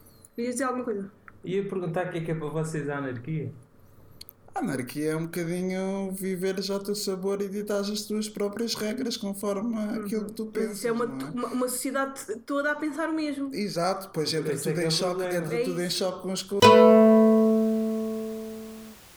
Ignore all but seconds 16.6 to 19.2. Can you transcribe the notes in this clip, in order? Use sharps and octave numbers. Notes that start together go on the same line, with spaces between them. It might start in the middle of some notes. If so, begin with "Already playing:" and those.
A3 B4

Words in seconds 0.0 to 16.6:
Querias dizer alguma coisa? Ia perguntar o que é que é para vocês a anarquia. A anarquia é um bocadinho viver já o teu sabor e ditar as tuas próprias regras conforme aquilo que tu pensas. isso é uma, é? uma, uma sociedade toda a pensar o mesmo. Exato, pois entra Esse tudo, é em choque, entra É tudo em choque uns com